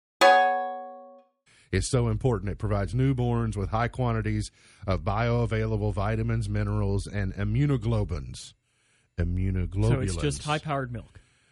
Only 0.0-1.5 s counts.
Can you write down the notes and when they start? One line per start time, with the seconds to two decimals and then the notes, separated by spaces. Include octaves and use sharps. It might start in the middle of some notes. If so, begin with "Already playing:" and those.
0.21 B3 G#4 C#5